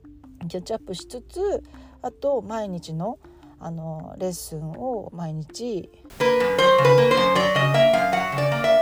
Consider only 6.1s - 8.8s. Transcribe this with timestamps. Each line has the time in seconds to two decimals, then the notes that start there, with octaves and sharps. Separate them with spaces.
6.20 A#3 B4
6.40 F#2
6.58 F#3 C5
6.78 C#3
6.85 B4
6.98 A#3
7.11 C5
7.17 F#2
7.35 F#3 D5
7.55 C#3 D#5
7.74 A#3 E5
7.93 F#2 F5
8.12 F#3 F#5
8.32 C#3
8.38 D5
8.52 A#3
8.64 E5